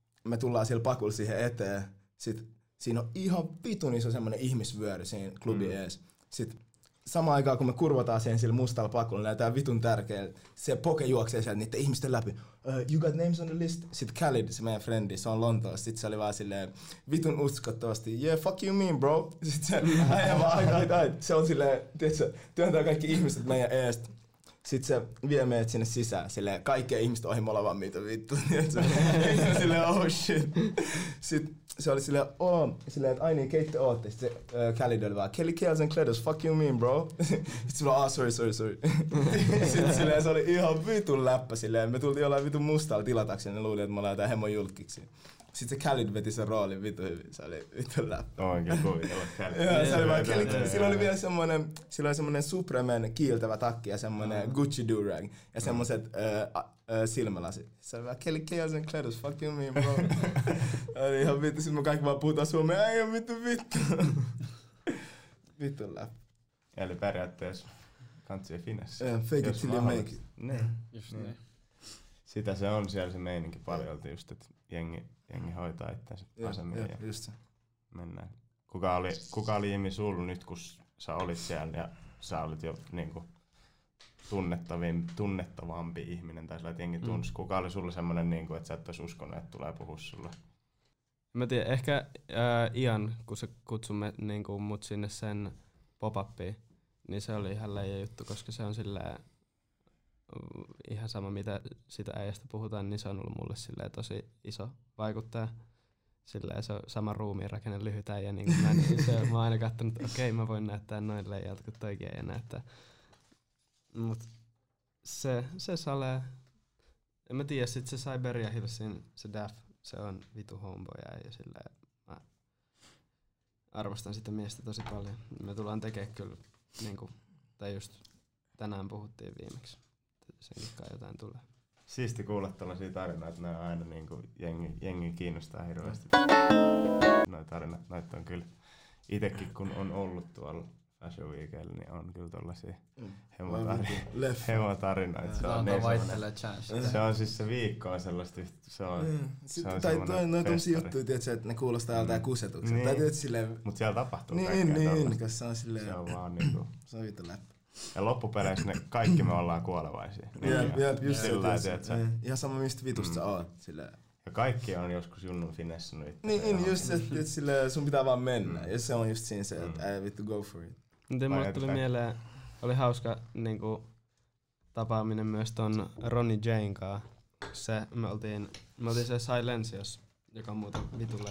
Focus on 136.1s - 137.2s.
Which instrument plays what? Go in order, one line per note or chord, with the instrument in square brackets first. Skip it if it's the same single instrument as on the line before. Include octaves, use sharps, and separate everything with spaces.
[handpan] C#4 D4 [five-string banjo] B4 C#5 F#5
[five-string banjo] F#3 F#4 A4
[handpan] A3 D#4 [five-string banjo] C4
[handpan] B4
[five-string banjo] G#3 F#4 [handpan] D#4 E4 C#5